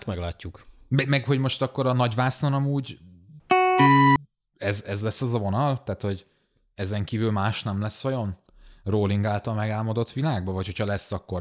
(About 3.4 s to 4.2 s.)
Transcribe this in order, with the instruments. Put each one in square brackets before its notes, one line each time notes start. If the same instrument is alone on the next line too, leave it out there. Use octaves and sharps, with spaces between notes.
[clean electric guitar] F#4
[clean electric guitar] C#3 [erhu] B5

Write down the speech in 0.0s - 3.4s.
meglátjuk. Meg, meg hogy most akkor a nagy vásznon amúgy